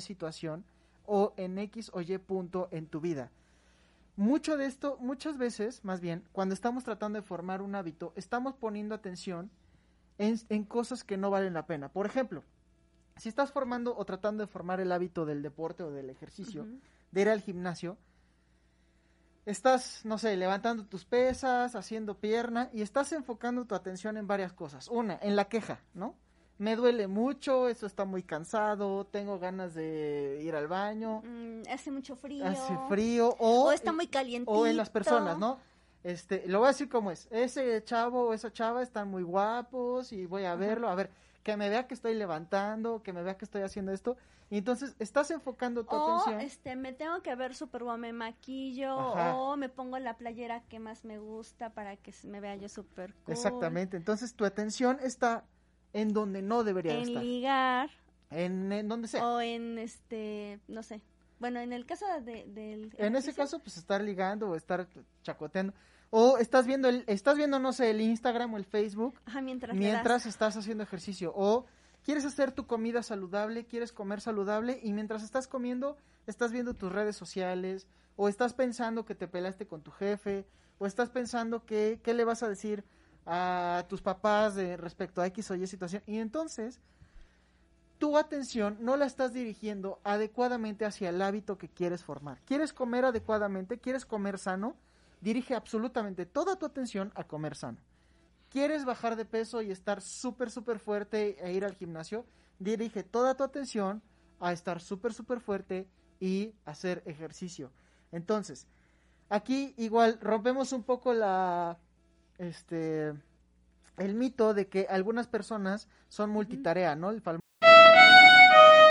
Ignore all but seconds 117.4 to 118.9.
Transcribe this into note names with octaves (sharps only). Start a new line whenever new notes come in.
E5
F#5
D#5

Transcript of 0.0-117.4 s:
situación o en X o Y punto en tu vida. Mucho de esto, muchas veces, más bien, cuando estamos tratando de formar un hábito, estamos poniendo atención en, cosas que no valen la pena. Por ejemplo, si estás formando o tratando de formar el hábito del deporte o del ejercicio, de ir al gimnasio, estás, no sé, levantando tus pesas, haciendo pierna y estás enfocando tu atención en varias cosas. Una, en la queja, ¿no? Me duele mucho, eso está muy cansado, tengo ganas de ir al baño. Mm, hace mucho frío. Hace frío o, o está muy caliente. O en las personas, ¿no? Este, lo voy a decir como es. Ese chavo o esa chava están muy guapos y voy a verlo, a ver, que me vea que estoy levantando, que me vea que estoy haciendo esto. Y entonces estás enfocando tu o, atención. este, me tengo que ver súper guapo, me maquillo o me pongo la playera que más me gusta para que me vea yo súper cool. Exactamente. Entonces tu atención está en donde no debería estar. En ligar. En, en donde sea. O en este, no sé. Bueno, en el caso de, del... En ese caso, pues estar ligando o estar chacoteando. O estás viendo, el, estás viendo, no sé, el Instagram o el Facebook. mientras mientras estás haciendo ejercicio. O quieres hacer tu comida saludable, quieres comer saludable y mientras estás comiendo, estás viendo tus redes sociales. O estás pensando que te pelaste con tu jefe. O estás pensando que, qué le vas a decir a tus papás de respecto a X o Y situación. Y entonces, tu atención no la estás dirigiendo adecuadamente hacia el hábito que quieres formar. ¿Quieres comer adecuadamente? ¿Quieres comer sano? dirige absolutamente toda tu atención a comer sano. ¿Quieres bajar de peso y estar súper, súper fuerte e ir al gimnasio? Dirige toda tu atención a estar súper, súper fuerte y hacer ejercicio. Entonces, aquí igual rompemos un poco la, este, el mito de que algunas personas son multitarea, ¿no? El,